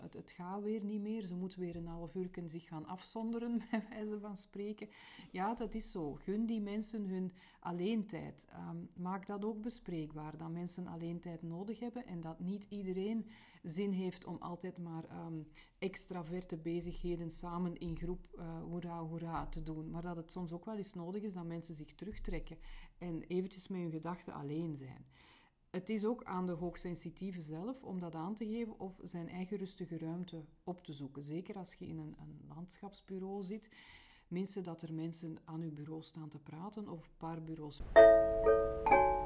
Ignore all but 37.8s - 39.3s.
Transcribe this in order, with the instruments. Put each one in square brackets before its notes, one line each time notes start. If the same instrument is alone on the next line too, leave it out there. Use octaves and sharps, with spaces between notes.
[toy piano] E4 A4 C#5 E5
E4 A4 C#5
A5
D#4 F#4 C#5 G#5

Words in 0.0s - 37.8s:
het, het gaat weer niet meer, ze moet weer een half uur zich gaan afzonderen, bij wijze van spreken. Ja, dat is zo. Gun die mensen hun alleentijd. Um, maak dat ook bespreekbaar, dat mensen alleentijd nodig hebben en dat niet iedereen zin heeft om altijd maar um, extraverte bezigheden samen in groep uh, hoera, hoera te doen, maar dat het soms ook wel eens nodig is dat mensen zich terugtrekken en eventjes met hun gedachten alleen zijn. Het is ook aan de hoogsensitieve zelf om dat aan te geven of zijn eigen rustige ruimte op te zoeken. Zeker als je in een, een landschapsbureau zit. Minstens dat er mensen aan uw bureau staan te praten of een paar bureaus